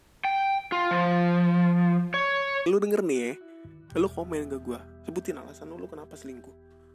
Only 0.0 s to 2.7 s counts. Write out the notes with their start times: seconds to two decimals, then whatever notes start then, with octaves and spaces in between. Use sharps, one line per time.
0.25 G5
0.72 F4
0.91 F3
2.14 C#5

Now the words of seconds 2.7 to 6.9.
lu denger nih ya. Lu komen ke gue sebutin alasan lu, kenapa selingkuh.